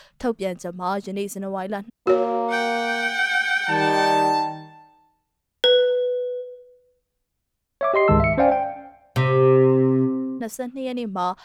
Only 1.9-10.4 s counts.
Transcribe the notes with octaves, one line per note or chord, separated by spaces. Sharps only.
A#3 F#4 C#5
F#5 G5
D#3 G3 A5
B4
C#5 E5 D6
G4 D#5 C6 C7
C#2 G#2 D#3 G#3 A5 E6
E5 C#7
C#4 C5 D5 F5 G5 G#5
G5
C3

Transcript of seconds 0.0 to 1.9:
ထုတ်ပြန်ချက်မှာယနေ့ဇန်နဝါရီလ